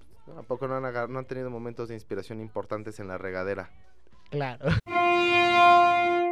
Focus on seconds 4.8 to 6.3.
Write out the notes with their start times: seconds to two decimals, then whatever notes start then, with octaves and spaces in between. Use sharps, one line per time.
4.92 F4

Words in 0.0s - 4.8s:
no, ¿a poco no han, no han tenido momentos de inspiración importantes en la regadera? Claro.